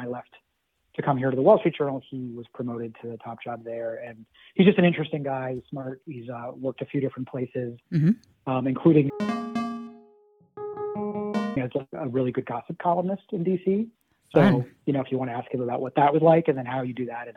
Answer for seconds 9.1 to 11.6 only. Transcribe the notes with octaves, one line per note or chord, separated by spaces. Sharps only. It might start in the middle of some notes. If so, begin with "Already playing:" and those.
Already playing: G#4
G#3
A#3
A#3
G#4
G#4
G#3
G#3
G#3 A#3